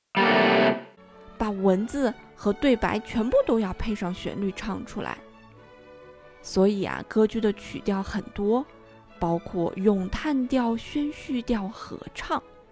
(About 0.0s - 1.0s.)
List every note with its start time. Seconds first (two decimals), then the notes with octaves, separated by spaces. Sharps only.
0.17 G3
0.20 A#3
0.23 F#3
0.26 A3
0.29 C3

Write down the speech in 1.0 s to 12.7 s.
把文字和对白全部都要配上旋律唱出来。所以啊，歌剧的曲调很多，包括咏叹调、宣叙调、合唱，